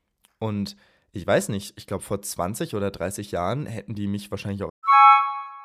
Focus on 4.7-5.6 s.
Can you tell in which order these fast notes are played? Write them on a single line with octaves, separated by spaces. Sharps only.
E6 C#6 G#5